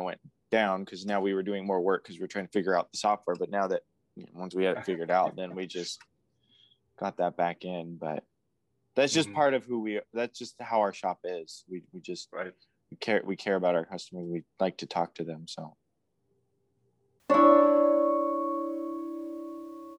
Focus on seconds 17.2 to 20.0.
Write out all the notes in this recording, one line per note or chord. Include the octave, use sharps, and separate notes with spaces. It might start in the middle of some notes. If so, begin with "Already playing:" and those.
D4 E4 C#5